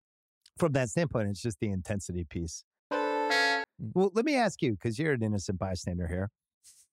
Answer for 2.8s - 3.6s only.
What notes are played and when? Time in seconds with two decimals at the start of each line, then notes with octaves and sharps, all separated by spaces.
2.91 D4 A4 B4 C5
3.30 C#4 F5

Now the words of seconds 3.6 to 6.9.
Mm. Well, let me ask you because you're an innocent bystander here.